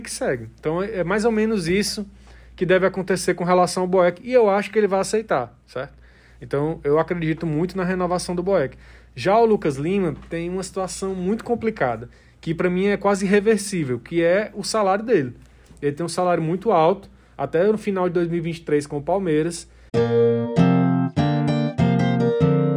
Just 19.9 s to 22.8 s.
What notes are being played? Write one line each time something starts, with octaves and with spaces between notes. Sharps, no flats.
A#2 A#3 A#4 D5
C3 F3 C4
D3 A#3 D5 G5
D5 G5
C3 F3 A#3 C5 F5
G4 C5
A#4 D5
D3 F3 C4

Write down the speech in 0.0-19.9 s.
que segue. Então é mais ou menos isso que deve acontecer com relação ao Boeck e eu acho que ele vai aceitar, certo? Então eu acredito muito na renovação do Boeck. Já o Lucas Lima tem uma situação muito complicada, que para mim é quase irreversível, que é o salário dele. Ele tem um salário muito alto, até no final de 2023 com o Palmeiras.